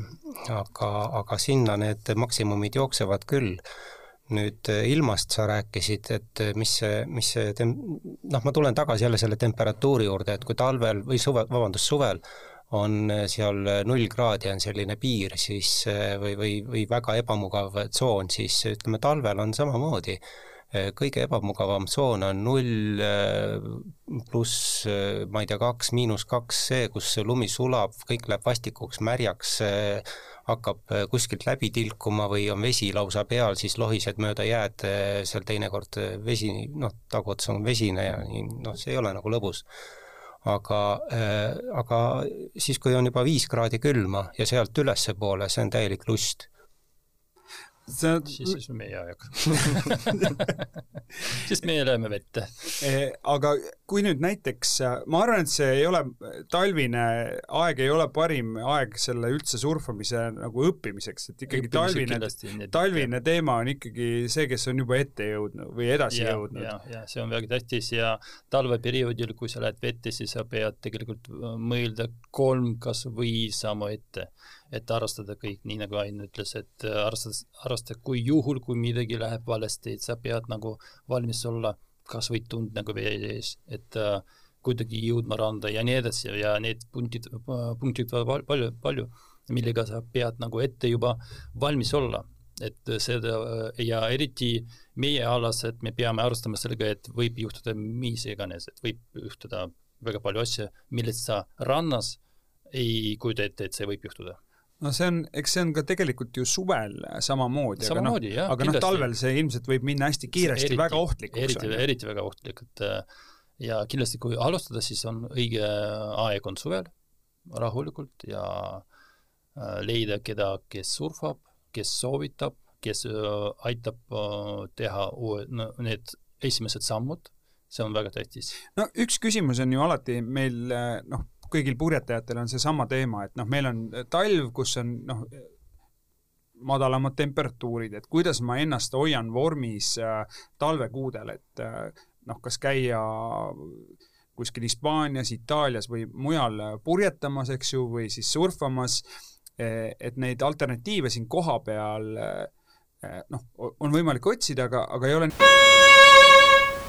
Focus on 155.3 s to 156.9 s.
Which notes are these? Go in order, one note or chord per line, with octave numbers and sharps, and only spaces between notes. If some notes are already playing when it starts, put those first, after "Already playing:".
C#5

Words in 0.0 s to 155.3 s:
aga, aga sinna need maksimumid jooksevad küll nüüd ilmast sa rääkisid, et mis see, mis see tem-, noh, ma tulen tagasi jälle selle temperatuuri juurde, et kui talvel või suve, vabandust, suvel on seal null kraadi on selline piir, siis või, või, või väga ebamugav tsoon, siis ütleme, talvel on samamoodi. Kõige ebamugavam tsoon on null pluss ma ei tea, kaks, miinus kaks, see, kus lumi sulab, kõik läheb vastikuks, märjaks, hakkab kuskilt läbi tilkuma või on vesi lausa peal, siis lohised mööda jääd, seal teinekord vesi, noh, taguots on vesine ja nii, noh, see ei ole nagu lõbus. Aga, aga siis, kui on juba viis kraadi külma ja sealt ülespoole, see on täielik lust see siis, on meie aeg siis meie läheme vette e,. Aga kui nüüd näiteks, ma arvan, et see ei ole, talvine aeg ei ole parim aeg selle üldse surfamise nagu õppimiseks, et ikkagi Õppimised talvine, talvine teema on ikkagi see, kes on juba ette jõudnud või edasi ja, jõudnud. jah, jah, see on väga tähtis ja talveperioodil, kui sa lähed vette, siis sa pead tegelikult äh, mõelda kolm kas või sammu ette et arvestada kõik, nii nagu Ain ütles, et äh, arvestada, arvestada, kui juhul, kui midagi läheb valesti, et sa pead nagu valmis olla kas või tund nagu vee ees, et äh, kuidagi jõudma randa ja nii edasi ja need punktid, punktid palju, palju, millega sa pead nagu ette juba valmis olla. et seda ja eriti meie alas, et me peame arvestama sellega, et võib juhtuda mis iganes, et võib juhtuda väga palju asju, millest sa rannas ei kujuta ette, et see võib juhtuda no see on, eks see on ka tegelikult ju suvel samamoodi, aga noh, aga noh, talvel see ilmselt võib minna hästi kiiresti, eriti, väga ohtlikuks. eriti, eriti väga ohtlik, et äh, ja kindlasti, kui alustada, siis on õige aeg on suvel, rahulikult ja äh, leida keda, kes surfab, kes soovitab, kes äh, aitab teha uue, no need esimesed sammud, see on väga tähtis. no üks küsimus on ju alati meil noh, kõigil purjetajatel on seesama teema, et noh, meil on talv, kus on noh, madalamad temperatuurid, et kuidas ma ennast hoian vormis äh, talvekuudel, et äh, noh, kas käia kuskil Hispaanias, Itaalias või mujal purjetamas, eks ju, või siis surfamas, e, et neid alternatiive siin kohapeal äh, noh, on võimalik otsida, aga, aga ei ole